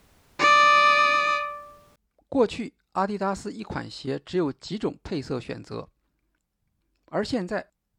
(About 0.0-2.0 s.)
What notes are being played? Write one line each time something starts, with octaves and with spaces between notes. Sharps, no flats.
D5 D#6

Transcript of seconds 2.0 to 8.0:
：“过去阿迪达斯一款鞋只有几种配色选择，而现在